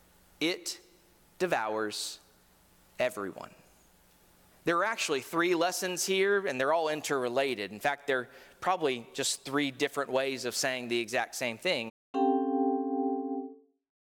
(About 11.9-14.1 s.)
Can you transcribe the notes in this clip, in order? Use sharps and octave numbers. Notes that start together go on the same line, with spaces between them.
C4 C#4 G4 A4 F5 G5